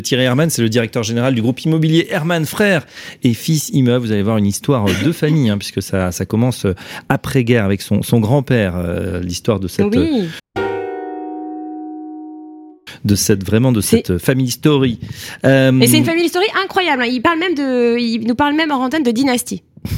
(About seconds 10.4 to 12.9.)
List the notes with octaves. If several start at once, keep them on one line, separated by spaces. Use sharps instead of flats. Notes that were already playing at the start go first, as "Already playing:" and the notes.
D#4 F#4 G4 A#4 B4